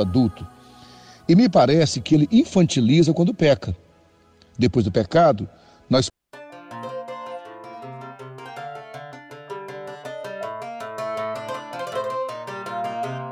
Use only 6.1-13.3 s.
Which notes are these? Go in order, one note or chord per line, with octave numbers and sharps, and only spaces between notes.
D4 A5
F3
A#2
C5
A#3
D4 C5
F3
A2
A#3
C3
G3
C3
A#3
G5
D3 F5
A3
D3
D4
D3
G3
D3
D4
D4 D#5
G3
A2
A#3
A2
A3
A2
D4
C5
A2 D5
F3
C5
D5
A2 C5
C5
C4
A#2 D#4
G3 G4
A#2 F4
A#3 D#4
C3 D#4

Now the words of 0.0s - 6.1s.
adulto. E me parece que ele infantiliza quando peca. Depois do pecado, nós